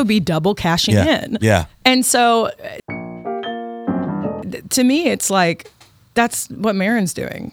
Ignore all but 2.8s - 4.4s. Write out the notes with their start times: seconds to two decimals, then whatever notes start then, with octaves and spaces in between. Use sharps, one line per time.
2.88 A#1 C#7
3.25 A#3 G4 F5
3.43 A#3 F4 A6 G7
3.87 A#1 F#2 C4
4.07 E2 G2
4.23 E1 A3 D5 D#5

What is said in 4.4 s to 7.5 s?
to me, it's like, that's what Maren's doing.